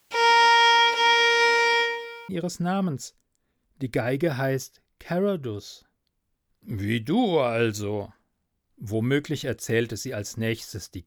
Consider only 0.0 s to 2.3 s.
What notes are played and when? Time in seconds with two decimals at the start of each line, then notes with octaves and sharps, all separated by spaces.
0.14 A#4
0.96 A#4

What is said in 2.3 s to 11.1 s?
ihres Namens. Die Geige heißt Caradus. Wie du also. Womöglich erzählte sie als nächstes, die